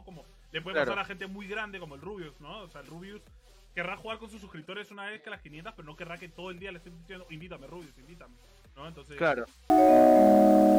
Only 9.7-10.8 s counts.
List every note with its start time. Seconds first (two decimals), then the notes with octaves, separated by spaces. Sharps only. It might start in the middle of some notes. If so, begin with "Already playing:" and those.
Already playing: D#4 F#4 E5 F#5
9.78 C#5
9.88 B3 D#5
10.16 G#3
10.42 D#4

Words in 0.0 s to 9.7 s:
Como le puede Claro. pasar a gente muy grande como el Rubius, ¿no? O sea, el Rubius querrá jugar con sus suscriptores una vez que a las 500, pero no querrá que todo el día le estén diciendo, invítame, Rubius, invítame, ¿no? Entonces, Claro.